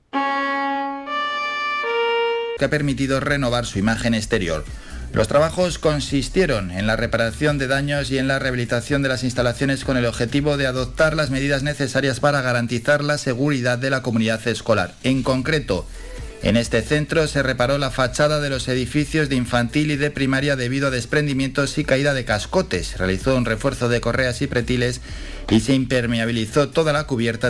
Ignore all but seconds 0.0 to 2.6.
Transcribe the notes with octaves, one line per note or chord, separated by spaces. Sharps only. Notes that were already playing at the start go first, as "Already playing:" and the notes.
C#4
D5
A#4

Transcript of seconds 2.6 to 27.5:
que ha permitido renovar su imagen exterior. Los trabajos consistieron en la reparación de daños y en la rehabilitación de las instalaciones con el objetivo de adoptar las medidas necesarias para garantizar la seguridad de la comunidad escolar. En concreto, en este centro se reparó la fachada de los edificios de infantil y de primaria debido a desprendimientos y caída de cascotes. Realizó un refuerzo de correas y pretiles y se impermeabilizó toda la cubierta